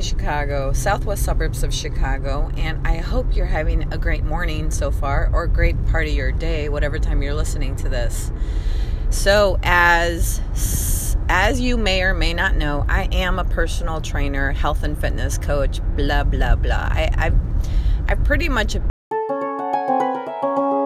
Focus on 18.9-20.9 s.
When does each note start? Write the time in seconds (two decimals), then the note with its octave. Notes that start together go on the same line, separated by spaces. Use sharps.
19.11 A4
19.29 C#4
19.41 C#5
19.59 F#5
19.73 G#5
19.88 C4
20.00 B4
20.15 A#4
20.26 E5
20.42 C#4
20.56 C#4
20.71 G#4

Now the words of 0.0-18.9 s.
of Chicago, southwest suburbs of Chicago, and I hope you're having a great morning so far or a great part of your day, whatever time you're listening to this. So, as as you may or may not know, I am a personal trainer, health and fitness coach, blah blah blah. I, I've I've pretty much have